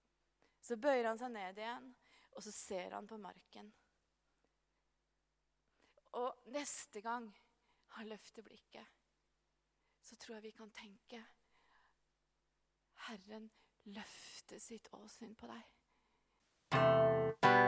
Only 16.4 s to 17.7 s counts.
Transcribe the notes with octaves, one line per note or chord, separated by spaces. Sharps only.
E2 C3 A3
B2 G3 B3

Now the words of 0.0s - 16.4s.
Så bøyer han seg ned igjen, og så ser han på marken. Og neste gang han løfter blikket, så tror jeg vi kan tenke Herren løfter sitt åsyn på deg.